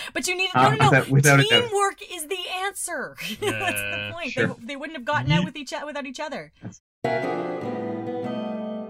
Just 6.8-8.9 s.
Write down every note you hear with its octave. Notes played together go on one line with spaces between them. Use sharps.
F#4 A#4 E5 F5 G5 G#5
F3 C4 D4 F#4 G#4 A4
A2 G3 B3
B3
G3 A3 D#5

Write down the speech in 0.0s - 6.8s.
But you need Uh, no, no, no. without- without. Teamwork is the answer. That's Yeah, the point. sure. They, they wouldn't have gotten out with each without each other.